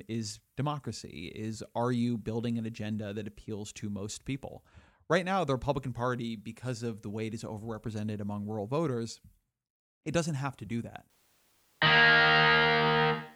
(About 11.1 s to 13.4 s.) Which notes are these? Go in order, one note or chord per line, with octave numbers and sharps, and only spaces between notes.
D#3 A#3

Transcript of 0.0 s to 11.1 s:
is democracy. Is are you building an agenda that appeals to most people? Right now, the Republican Party, because of the way it is overrepresented among rural voters, it doesn't have to do that.